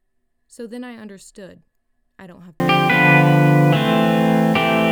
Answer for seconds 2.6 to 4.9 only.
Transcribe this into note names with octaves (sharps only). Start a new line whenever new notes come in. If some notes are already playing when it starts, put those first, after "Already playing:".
Already playing: D3 F3 C4
G4
D3 F3 B3 B4
E3 A3 C4
E3 A3 C4 G4